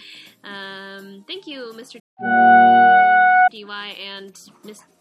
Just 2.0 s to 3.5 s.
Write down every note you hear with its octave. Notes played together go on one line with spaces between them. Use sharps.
A#2 G3 A#3 F#5